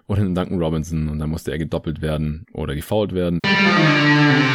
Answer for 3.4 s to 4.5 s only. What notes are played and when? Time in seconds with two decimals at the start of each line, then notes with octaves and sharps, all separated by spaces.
3.44 G3
3.55 G3
3.65 F3
3.76 D#3
3.87 D3
4.30 C3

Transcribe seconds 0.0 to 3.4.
Oder Duncan Robinson. Und dann musste er gedoppelt werden oder gefoult werden.